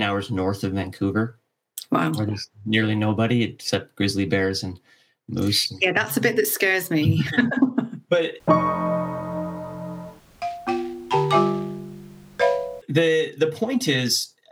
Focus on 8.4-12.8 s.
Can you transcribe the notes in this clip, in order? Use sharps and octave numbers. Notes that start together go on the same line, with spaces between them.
F1 D#4 C#6
F5
B3 F4 G5
D3 G4 G5 A5 B5
G3 F4 G4 E5 G#5 D6
B4 C#5 E5 F5 B5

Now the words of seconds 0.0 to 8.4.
hours north of Vancouver. Wow. Where there's nearly nobody except grizzly bears and moose. Yeah, that's a bit that scares me. but